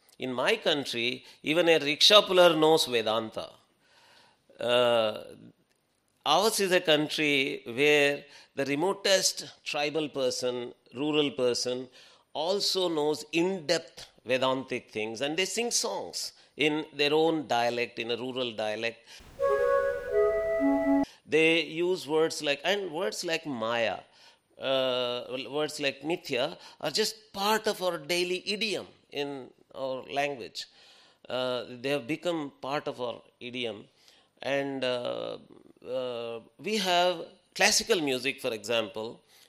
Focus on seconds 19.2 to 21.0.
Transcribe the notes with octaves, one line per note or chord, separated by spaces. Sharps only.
B4 C#5
G#4
B4
G#4 E5
C#4
C#4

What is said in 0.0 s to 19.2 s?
In my country, even a rickshaw puller knows Vedanta. Uh, ours is a country where the remotest tribal person, rural person, also knows in depth Vedantic things and they sing songs in their own dialect, in a rural dialect.